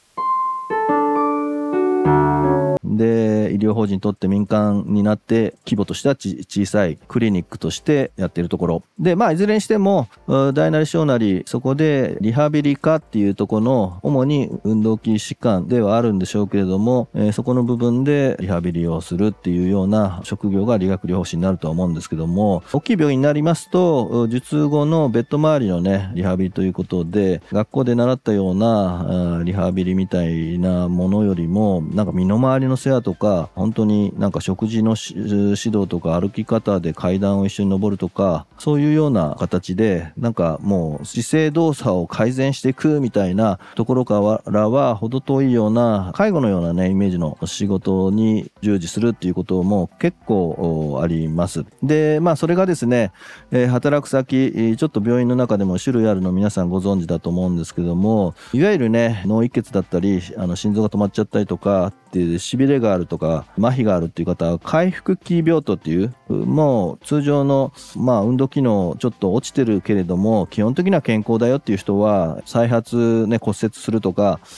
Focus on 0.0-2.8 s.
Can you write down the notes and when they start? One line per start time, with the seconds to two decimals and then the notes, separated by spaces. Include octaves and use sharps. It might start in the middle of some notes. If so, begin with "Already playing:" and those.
0.17 C6
0.70 A4
0.89 D4
1.15 D6
1.73 F#4
2.05 D2
2.43 C#4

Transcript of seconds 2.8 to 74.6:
で医療法人にとって民間になって規模としては小さいクリニックとしてやっているところ。でまあいずれにしても大なり小なりそこでリハビリ科っていうところの主に運動器疾患ではあるんでしょうけれども、えー、そこの部分でリハビリをするっていうような職業が理学療法士になるとは思うんですけども大きい病院になりますと術後のベッド周りのねリハビリということで学校で習ったようなリハビリみたいなものよりもなんか身の回りの世話とか本当になんか食事の指導とか歩き方で階段を一緒に登るとかそういうような形でなんかもう姿勢動作を改善していくみたいなところからは程遠いような介護のようなねイメージの仕事に従事するっていうことも結構あります。でまあそれがですね、え、働く先ちょっと病院の中でも種類あるの皆さんご存知だと思うんですけどもいわゆるね脳溢血だったりあの心臓が止まっちゃったりとかってしびれがあるとか麻痺があるっていう方は回復期病棟っていうもう通常のまあ運動機能ちょっと落ちてるけれども基本的には健康だよっていう人は再発ね骨折するとか